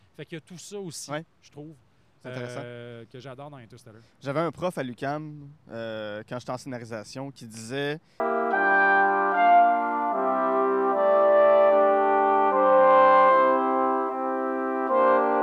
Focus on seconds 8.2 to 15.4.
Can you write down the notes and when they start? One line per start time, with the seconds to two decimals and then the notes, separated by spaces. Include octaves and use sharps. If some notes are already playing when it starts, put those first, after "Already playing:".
Already playing: A#3 E4 G4
8.53 G3 D4 F4 G5
9.33 A#3 D4 F4 F5
10.12 G3 C4 E4 G4 E5
10.92 A3 E4 G4 D5
11.71 A3 D4 G4
12.50 G3 D4 G4 C5
13.30 C4 E4 G4
14.09 C4 E4 G4
14.89 A#3 D4 G4 C5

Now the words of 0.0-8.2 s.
Fait qu'il y a tout ça aussi, Ouais. je trouve, euh, que j'adore dans Interstellar. J'avais un prof à l'UCAM euh, quand j'étais en scénarisation qui disait